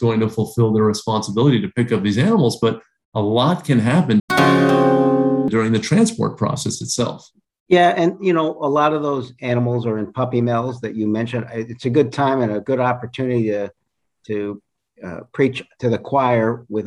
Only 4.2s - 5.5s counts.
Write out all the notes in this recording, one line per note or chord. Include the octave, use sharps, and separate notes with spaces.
F#4
C#3 F3 F4
C4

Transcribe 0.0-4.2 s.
going to fulfill their responsibility to pick up these animals, but a lot can happen